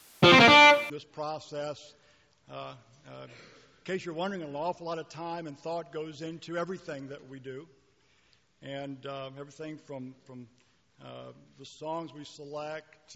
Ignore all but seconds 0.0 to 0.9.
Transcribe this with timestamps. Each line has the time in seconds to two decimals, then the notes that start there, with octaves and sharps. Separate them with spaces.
0.24 F3
0.32 C4
0.40 A#3
0.49 D4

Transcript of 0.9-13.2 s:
this process. Uh, in case you're wondering, an awful lot of time and thought goes into everything that we do, and everything from from uh, the songs we select,